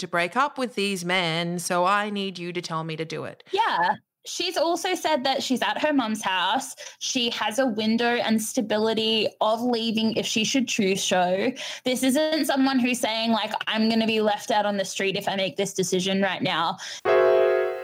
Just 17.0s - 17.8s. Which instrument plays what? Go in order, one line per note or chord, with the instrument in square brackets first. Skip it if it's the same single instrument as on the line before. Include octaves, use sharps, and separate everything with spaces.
[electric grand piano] F#4 G#4 A#4 C5 E5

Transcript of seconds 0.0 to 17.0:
to break up with these men. So I need you to tell me to do it. Yeah. She's also said that she's at her mum's house. She has a window and stability of leaving if she should choose so. This isn't someone who's saying, like, I'm going to be left out on the street if I make this decision right now.